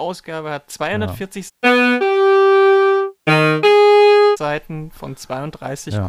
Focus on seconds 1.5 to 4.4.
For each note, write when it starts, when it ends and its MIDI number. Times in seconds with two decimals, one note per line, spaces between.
1.64 1.94 59
2.01 3.03 67
3.27 3.56 51
3.64 4.33 68